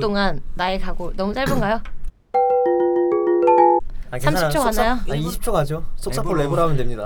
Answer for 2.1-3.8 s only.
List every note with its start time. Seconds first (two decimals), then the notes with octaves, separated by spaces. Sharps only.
2.34 B4 G5
2.50 B4
2.66 F4
2.80 F4
2.96 F4
3.12 G#4
3.27 F4
3.42 B4 A5
3.58 F4 G#5